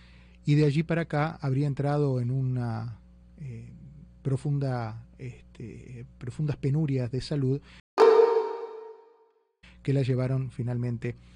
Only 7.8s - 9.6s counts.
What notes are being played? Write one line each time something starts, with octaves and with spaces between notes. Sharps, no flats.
G4 A4 A#4